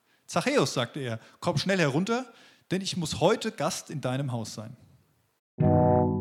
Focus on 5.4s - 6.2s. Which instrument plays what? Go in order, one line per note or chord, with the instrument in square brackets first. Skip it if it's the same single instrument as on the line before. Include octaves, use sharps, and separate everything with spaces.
[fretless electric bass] G2 D#3 [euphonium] B2